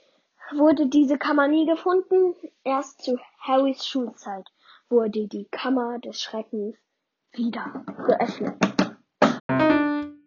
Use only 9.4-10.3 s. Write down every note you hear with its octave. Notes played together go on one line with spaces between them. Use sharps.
C3
D#4
D4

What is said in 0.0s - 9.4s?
wurde diese Kammer nie gefunden, erst zu Harrys Schulzeit wurde die Kammer des Schreckens wieder geöffnet.